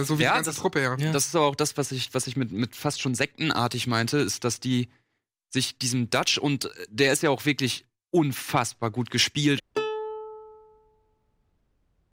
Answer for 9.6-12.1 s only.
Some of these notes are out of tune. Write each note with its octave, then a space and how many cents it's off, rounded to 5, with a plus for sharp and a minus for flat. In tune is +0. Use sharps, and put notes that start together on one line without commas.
A4 -25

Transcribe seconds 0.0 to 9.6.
so wie Ja, die ganze das- Truppe, ja. Ja. Das ist aber auch das, was ich, was ich mit, mit fast schon sektenartig meinte, ist, dass die sich diesem Dutch und der ist ja auch wirklich unfassbar gut gespielt.